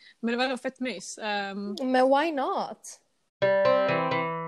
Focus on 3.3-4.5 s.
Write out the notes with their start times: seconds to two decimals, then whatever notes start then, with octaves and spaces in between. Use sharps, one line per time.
3.42 G3
3.65 C4
3.88 E3
4.11 E3